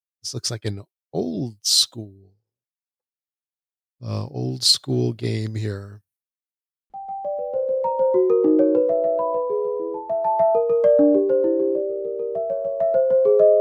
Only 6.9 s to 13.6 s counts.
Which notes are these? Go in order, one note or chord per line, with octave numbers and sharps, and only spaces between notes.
G5
G5
D5
B4
C5
C5
A#5
C5
F#4
A#4
D#4
C#5
B4
E5
E5
B5
B4
G#4
B4
E4
A5
E5
A5
E5
A#4
A#4
D5
D4
G4
C5
E4
G4
D5
A#4
A#4
A#4
E5
C#5
C#5
E5
C5
C5
G#4
D#5